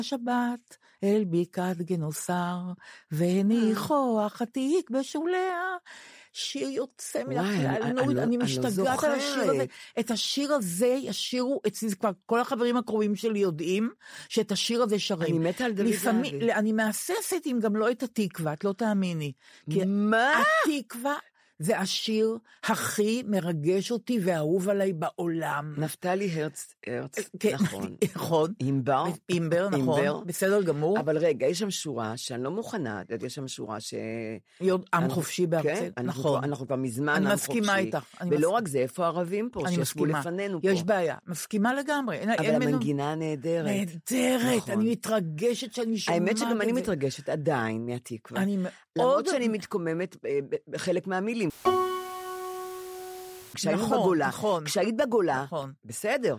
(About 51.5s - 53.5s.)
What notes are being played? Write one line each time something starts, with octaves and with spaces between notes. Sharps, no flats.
F#4 C#6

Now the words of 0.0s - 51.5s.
השבת אל בקעת גנוסר, והניחו החתיק בשוליה. שיר יוצא מן הכלל, אני- לא- אני אני לא משתגעת על השיר הזה. את השיר הזה ישירו, אצלי זה כבר כל החברים הקרובים שלי יודעים שאת השיר הזה שרים. אני מתה על דוד זהבי. אני מהססת אם גם לא את התקווה, את לא תאמיני. מה? התקווה זה השיר הכי מרגש אותי ואהוב עליי בעולם. נפתלי הרץ, הרץ, כן, נכון. נכון. אימבר, ענבר. נכון, בסדר גמור. אבל רגע, יש שם שורה שאני לא מוכנה, את יודעת, יש שם שורה ש... עם חופשי בארצנו, כן, אנחנו נכון. כבר- אנחנו כבר מזמן אני עם מסכימה חופשי. איתך, אני ולא מסכימה. רק זה, איפה הערבים פה, אני שישבו מסכימה. לפנינו פה. יש בעיה, מסכימה לגמרי. אבל המנגינה נהדרת. נהדרת, נכון. אני מתרגשת שאני שומעת את האמת זה. שגם אני מתרגשת עדיין מהתקווה. אני מאוד... למרות שאני מתקוממת אה, בחלק מהמילים,